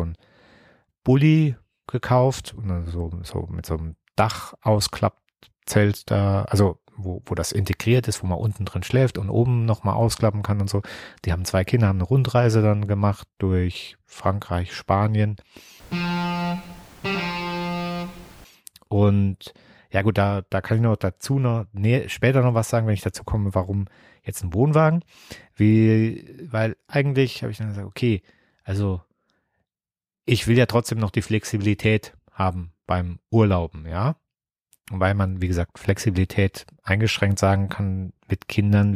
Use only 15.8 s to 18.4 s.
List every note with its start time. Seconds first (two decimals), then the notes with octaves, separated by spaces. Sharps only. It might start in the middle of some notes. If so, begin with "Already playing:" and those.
15.93 F3
17.05 G3
17.15 F3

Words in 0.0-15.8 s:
ein Bulli gekauft und so, so mit so einem Dachausklappzelt da, also wo, wo das integriert ist, wo man unten drin schläft und oben nochmal ausklappen kann und so. Die haben zwei Kinder, haben eine Rundreise dann gemacht durch Frankreich, Spanien